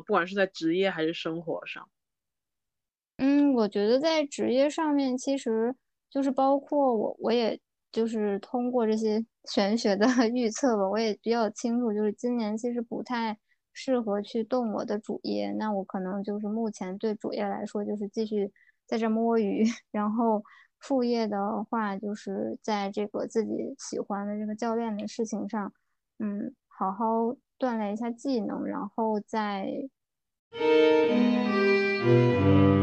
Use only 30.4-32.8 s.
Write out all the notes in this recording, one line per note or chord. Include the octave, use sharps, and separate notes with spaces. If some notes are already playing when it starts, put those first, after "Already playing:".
D#4 A4 A#4
G#3 B3 D#5
G4
B2 F4 B4
G2 C#3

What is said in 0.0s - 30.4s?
不管是在职业还是生活上。嗯，我觉得在职业上面，其实就是包括我，我也就是通过这些玄学的 预测吧，我也比较清楚，就是今年其实不太适合去动我的主业。那我可能就是目前对主业来说，就是继续在这摸鱼， 然后。副业的话，就是在这个自己喜欢的这个教练的事情上，嗯，好好锻炼一下技能，然后在